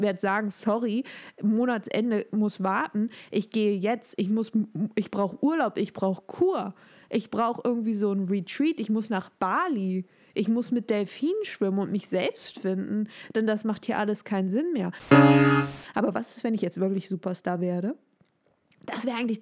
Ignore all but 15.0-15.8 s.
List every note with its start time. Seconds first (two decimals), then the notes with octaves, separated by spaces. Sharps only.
15.11 C#3 D4 G#4